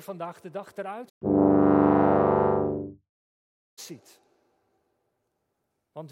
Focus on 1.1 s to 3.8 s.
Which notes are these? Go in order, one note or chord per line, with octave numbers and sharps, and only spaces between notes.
D2 G2